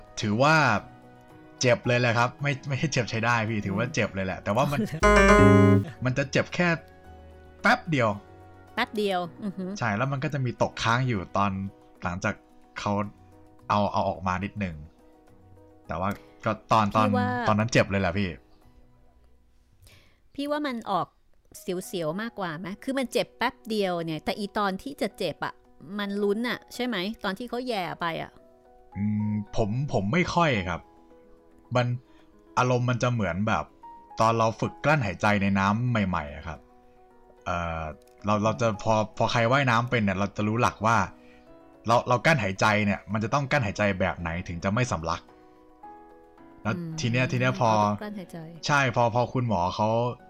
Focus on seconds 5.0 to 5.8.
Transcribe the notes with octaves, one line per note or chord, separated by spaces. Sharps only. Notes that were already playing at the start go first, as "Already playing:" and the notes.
G#1 G#3
G3
G#3
G#2 G3 C#4 G4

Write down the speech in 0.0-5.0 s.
ถือว่าเจ็บเลยแหละครับ ไม่ไม่ใช่เจ็บใช้ได้พี่ ถือว่าเจ็บเลยแหละ แต่ว่ามัน